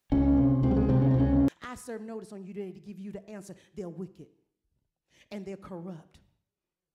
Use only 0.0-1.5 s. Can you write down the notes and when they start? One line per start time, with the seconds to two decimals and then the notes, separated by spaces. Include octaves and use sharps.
0.12 C#2 C#4
0.37 C3
0.63 C#2 C4
0.71 G3
0.77 G#3
0.89 C3 C4
1.02 C#4
1.11 C4
1.14 C#2
1.19 C#4